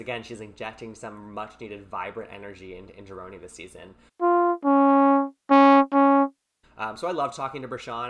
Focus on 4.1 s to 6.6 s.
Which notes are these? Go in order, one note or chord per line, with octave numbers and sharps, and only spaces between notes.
F4
C#4
C#4
C#4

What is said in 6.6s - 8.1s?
Um, so I love talking to Bershan.